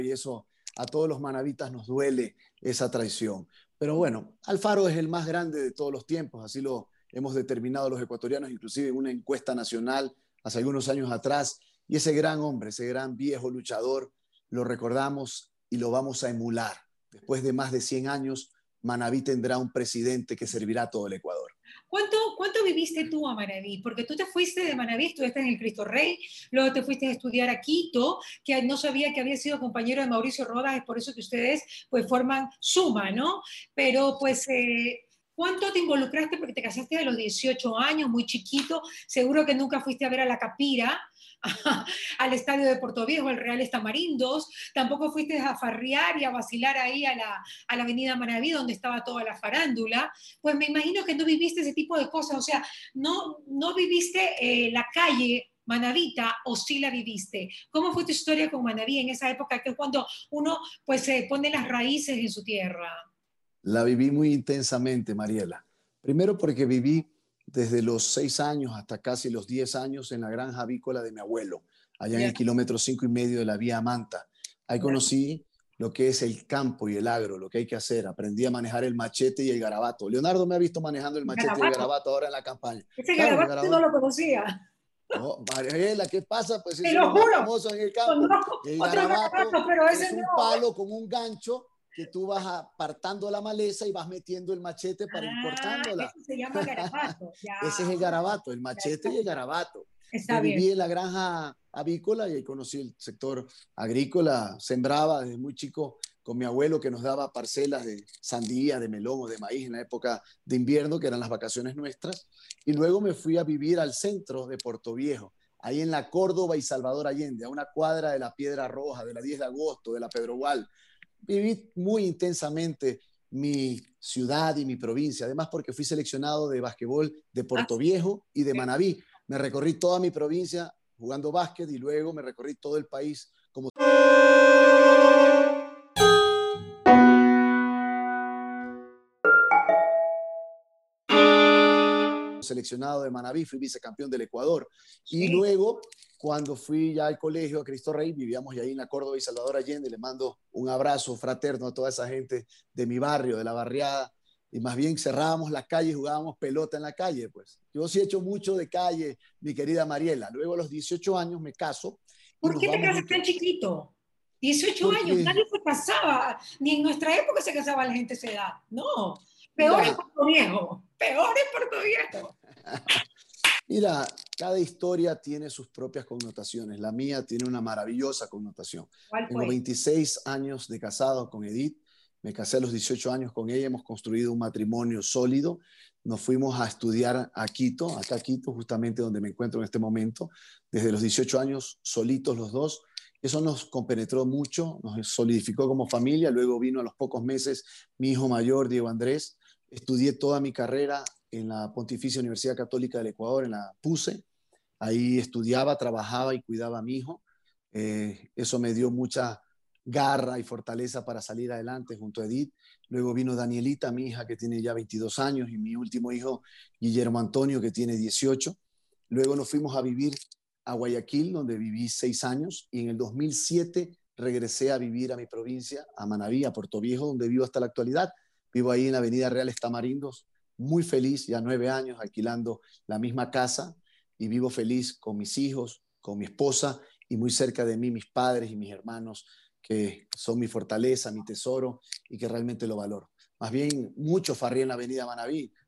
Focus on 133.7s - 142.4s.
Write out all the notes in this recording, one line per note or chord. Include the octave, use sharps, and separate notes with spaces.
C#4 D4 C5
G#4 G5 G#5
B3 F#4
B4
G#5
E5
G#3 D4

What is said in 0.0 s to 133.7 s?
y eso a todos los manavitas nos duele esa traición. Pero bueno, Alfaro es el más grande de todos los tiempos, así lo hemos determinado los ecuatorianos, inclusive en una encuesta nacional hace algunos años atrás, y ese gran hombre, ese gran viejo luchador, lo recordamos y lo vamos a emular. Después de más de 100 años, Manaví tendrá un presidente que servirá a todo el Ecuador. ¿Cuánto, ¿Cuánto viviste tú a Manaví? Porque tú te fuiste de Manaví, estuviste en el Cristo Rey, luego te fuiste a estudiar a Quito, que no sabía que había sido compañero de Mauricio Rodas, es por eso que ustedes pues forman Suma, ¿no? Pero pues... Eh, ¿Cuánto te involucraste? Porque te casaste a los 18 años, muy chiquito. Seguro que nunca fuiste a ver a la Capira, al estadio de Puerto Viejo, el Real Estamarindos, tampoco fuiste a farrear y a vacilar ahí a la, a la avenida Manaví, donde estaba toda la farándula, pues me imagino que no viviste ese tipo de cosas, o sea, no, no viviste eh, la calle Manavita o sí la viviste? ¿Cómo fue tu historia con Manaví en esa época que es cuando uno pues se pone las raíces en su tierra? La viví muy intensamente, Mariela. Primero porque viví desde los seis años hasta casi los diez años en la granja avícola de mi abuelo, allá en el kilómetro cinco y medio de la vía Manta. Ahí conocí lo que es el campo y el agro, lo que hay que hacer. Aprendí a manejar el machete y el garabato. Leonardo me ha visto manejando el machete y el garabato ahora en la campaña. Ese garabato, no lo conocía. No, Mariela, ¿qué pasa? Pues es lo juro. famoso en el campo. el garabato, pero ese es un palo con un gancho que tú vas apartando la maleza y vas metiendo el machete para ir ah, cortándola. Eso se llama garabato. Ese es el garabato, el machete y el garabato. Está bien. Viví en la granja avícola y ahí conocí el sector agrícola. Sembraba desde muy chico con mi abuelo que nos daba parcelas de sandía, de melón o de maíz en la época de invierno, que eran las vacaciones nuestras. Y luego me fui a vivir al centro de Puerto Viejo, ahí en la Córdoba y Salvador Allende, a una cuadra de la Piedra Roja, de la 10 de agosto, de la Pedro Gual viví muy intensamente mi ciudad y mi provincia, además porque fui seleccionado de básquetbol de Puerto ah. Viejo y de Manabí. Me recorrí toda mi provincia jugando básquet y luego me recorrí todo el país como